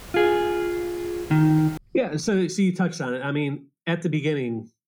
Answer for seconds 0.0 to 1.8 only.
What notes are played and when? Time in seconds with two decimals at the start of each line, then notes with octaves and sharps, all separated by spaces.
0.14 F4 G#4
1.31 D#3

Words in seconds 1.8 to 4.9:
yeah so so you touched on it i mean at the beginning